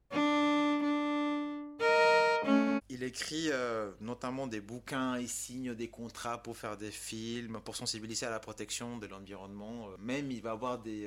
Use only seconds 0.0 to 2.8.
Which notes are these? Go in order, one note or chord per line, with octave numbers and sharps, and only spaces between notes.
D4
D4
A#4 D#5
A3 C#4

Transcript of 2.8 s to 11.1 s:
Il écrit euh, notamment des bouquins, il signe des contrats pour faire des films, pour sensibiliser à la protection de l'environnement. Euh, Même, il va avoir des...